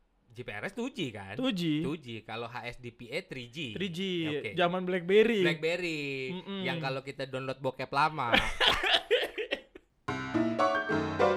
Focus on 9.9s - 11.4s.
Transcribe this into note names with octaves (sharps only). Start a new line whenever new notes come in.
C2
A#2 D#4 E4
C#5 E5 F#5 C#6 D6
G6
F#2 D#3 A3
G3 F#4 B4 C5 D5 F5